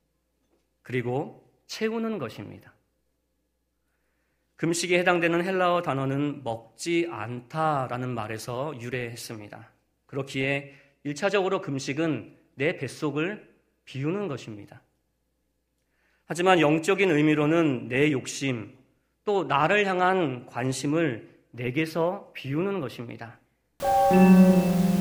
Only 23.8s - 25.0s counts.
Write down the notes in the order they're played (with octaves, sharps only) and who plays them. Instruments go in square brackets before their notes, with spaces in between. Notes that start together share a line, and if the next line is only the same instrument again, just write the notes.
[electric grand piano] C#5 G5
F#3 G3 E7
F3 G3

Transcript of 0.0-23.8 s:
그리고 채우는 것입니다. 금식에 해당되는 헬라어 단어는 먹지 않다라는 말에서 유래했습니다. 그렇기에 1차적으로 금식은 내 뱃속을 비우는 것입니다. 하지만 영적인 의미로는 내 욕심, 또 나를 향한 관심을 내게서 비우는 것입니다.